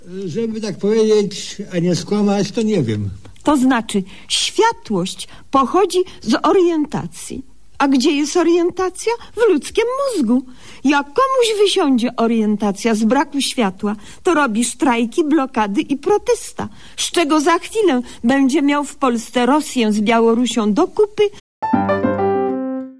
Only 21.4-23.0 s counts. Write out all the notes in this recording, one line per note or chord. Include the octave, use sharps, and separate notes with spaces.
A5
G2 G5
G3 D5
G2 C5
G3 G4
C4
C4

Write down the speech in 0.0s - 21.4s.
Żeby tak powiedzieć, a nie skłamać, to nie wiem. To znaczy, światłość pochodzi z orientacji. A gdzie jest orientacja? W ludzkim mózgu. Jak komuś wysiądzie orientacja z braku światła, to robi strajki, blokady i protesta, z czego za chwilę będzie miał w Polsce Rosję z Białorusią do kupy,